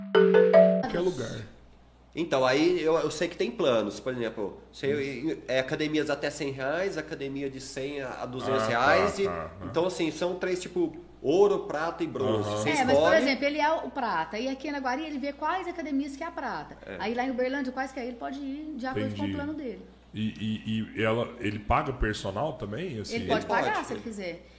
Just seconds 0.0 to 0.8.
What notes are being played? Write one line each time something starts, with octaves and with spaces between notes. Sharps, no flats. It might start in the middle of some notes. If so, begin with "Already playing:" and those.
Already playing: G3
F#3 G4 A4
A4 B4
F#3 D5 E5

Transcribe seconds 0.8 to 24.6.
qualquer lugar. Então, aí eu, eu sei que tem planos, por exemplo, você, é, academias até 100 reais, academia de 100 a 200 Ah, tá, reais. e- tá, tá. Então, assim, são três, tipo, ouro, prata e bronze. Você É, escolhe. mas por exemplo, ele é o prata. E aqui na Guari ele vê quais academias que é a prata. Aí lá em Uberlândia, quais que é? Ele pode ir de acordo com o plano dele. E, e- e ela, ele paga personal também? Assim, Ele pode ele pode, pagar se ele ele- quiser.